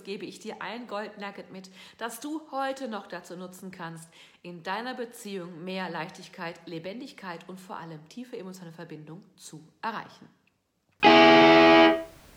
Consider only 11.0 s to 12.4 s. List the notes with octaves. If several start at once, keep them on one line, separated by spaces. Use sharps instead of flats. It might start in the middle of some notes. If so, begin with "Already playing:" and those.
E4 G#4